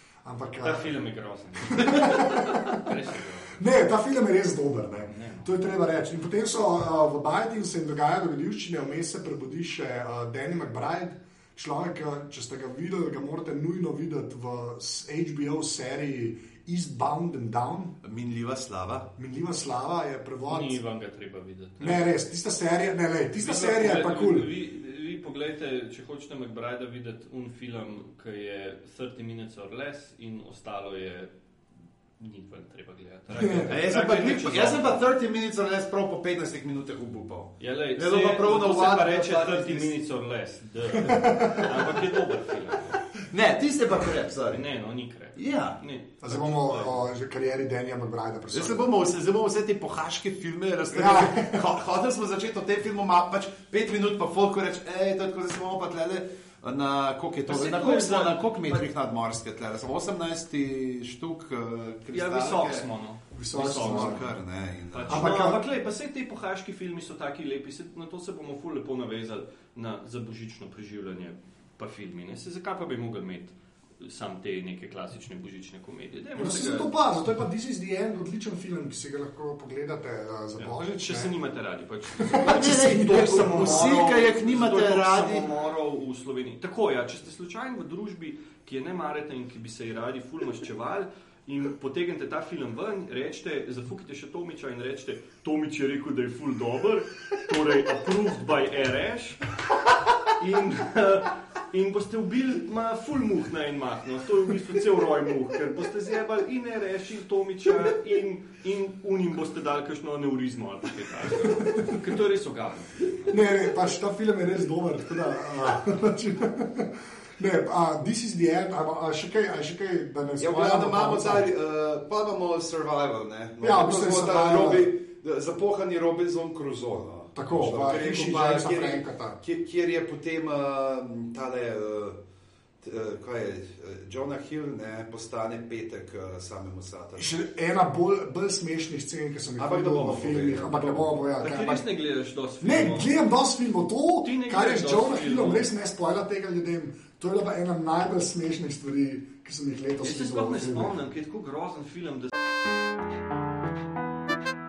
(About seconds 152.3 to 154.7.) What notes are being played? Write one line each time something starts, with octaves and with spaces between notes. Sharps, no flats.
D4 C5
G#3
F2
D3
E3
B3
E4 D5
C5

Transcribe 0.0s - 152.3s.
Ampak, Ta eh, film je grozen. Ne, ta film je res dober. Ne. To je treba reči. In potem so uh, v in se jim dogaja dogodivščine, vmes se prebudi še uh, Danny McBride, človek, uh, če ste ga videli, ga morate nujno videti v HBO seriji Eastbound and Down. Minljiva slava. Minljiva slava je prevod. Ni vam ga treba videti. Ne, res, tista serija, ne, ne, tista Vi serija je pa kul. Vi, vi pogledajte, če hočete McBride videti un film, ki je 30 minut or less in ostalo je ni vam treba gledati. A Jaz sem pa, glih- jaz sem pa 30 minut ali less prav po 15 minutah obupal. Ja, lej, Ne, to pa prav se navadno, pa reče da 30 tisti- minut or less. Ampak je dober film. Ne, ti ste pa krep, sorry. Ne, no, ni krep. Ja. Ne. Zdaj bomo o že karieri Dannyja McBride Zdaj se presodili. bomo vse, zdaj bomo vse te pohaške filme razstavili. Ja. Hotel smo začeti o tem filmu, ima pač pet minut, pa folko reče, hej, to je tako, zdaj smo pa tlele Na koliko je to? Pa Na koliko smo, na koliko metrih nadmorske tle? Smo 18 štuk uh, Ja, kristalke. visok smo. No. Visok Visok smo. kar, ne. In, Pač, Ampak no, ampak lej, pa vse te pohaški filmi so taki lepi, se, na to se bomo ful lepo navezali na za božično preživljanje pa filmi. Ne? Se, zakaj pa bi mogli imeti sam te neke klasične božične komedije? Dajmo No, se ga- zato pa, zato je pa This is the End odličen film, ki si ga lahko pogledate uh, za Ja, Božič. Če ne. se nimate radi. Pač. Če se toliko samomorov- vsi, ki jih nimate radi. samomorov v Sloveniji. Tako ja, če ste slučajno v družbi, ki je ne marate in ki bi se ji radi ful maščevali. In potegnete ta film ven, rečete, zafukite še Tomiča in rečete, Tomič je rekel, da je full dober, torej approved by RS. In, in boste ubili ma full muh na en mah, no, to je v bistvu cel roj muh, ker boste zjebali in RS in Tomiča in, in unim boste dali kakšno neurizmo ali pa kaj takega. Ker to je res ogavno. Ne, ne, pač ta film je res dober. tako Da, uh, ne, uh, this is the end, a, a še kaj, a še kaj, da ne Ja, v spomnim. glavnem imamo zdaj, uh, pa imamo survival, ne. No, Ja, v bistvu je smo ta survival. Robi, zapohani Robinson Crusoe. No. Tako, v hiši pa- Jamesa kjer- Frankata. Kjer, kjer je potem uh, tale, uh, kaj je, Jonah Hill, ne, postane petek uh, samemu Satanu. Še ena bolj, bolj smešnih scen, ki sem jih Ampak videl ne bomo v filmih, ampak ne bomo povedali. Kaj, res ampak- ne gledaš dosti Ne, filmov? gledam dosti filmov, to, Ti ne kar je z Jonah Hillom, res ne spojla tega ljudem. To je bila pa ena najbolj smešnih stvari, ki sem jih letos Jaz se sploh ne spomnim, ker je tako grozen film, da